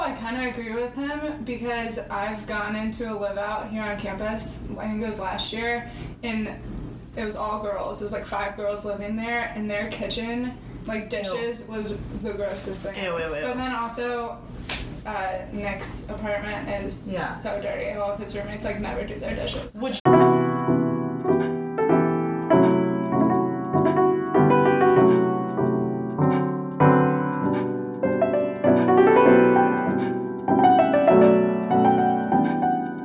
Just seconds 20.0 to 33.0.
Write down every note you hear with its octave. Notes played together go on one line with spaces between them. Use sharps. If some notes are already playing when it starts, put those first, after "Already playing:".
C3 E3 B3 F#4
E4
F#4
C3 E3 B3
F#4
E3 B3 E4 G4
A4
E3 B3 E4 G4
C3 F#3 A3 E4
C3 F#3 A3 F#4
E4
F#4
D3 G3 B3 E4 F#4
E4
F#4
D3 G3 B3 E4 G4
B4
G4
F#4
C3 F#3 A3 E4 F#4
C3 F#3 A3 E4 G4
D3 F#3 C4
D3 F#3 C4 B4
B2 G3 D4
B2 G3 D4 C5
E5
D5
B2 F#3 B3 E4 D5
F#4
G4
A4
B4
B2 F#3 B3 E4 C5
G5
B2 G3 C4 E4
B2 G3 C4 E4 G5
G5
F#5
E5
D5
B2 F#3 A3 E5
D5
B2 F#3 A3 F#5
G5
F#5
E3 G3 B3 D4 G5
F#5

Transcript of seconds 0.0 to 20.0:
I kind of agree with him because I've gone into a live out here on campus. I think it was last year, and it was all girls. It was like five girls living there, and their kitchen, like dishes, was the grossest thing. Ew, ew, ew. But then also. Uh, Nick's apartment is Yeah. so dirty. All of his roommates like never do their dishes. Would